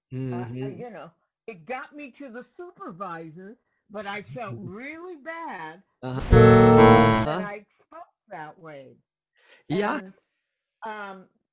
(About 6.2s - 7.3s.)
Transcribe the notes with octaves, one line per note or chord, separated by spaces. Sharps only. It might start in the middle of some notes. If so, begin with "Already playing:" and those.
A#2 D#3 F#3 A#3 A4
A2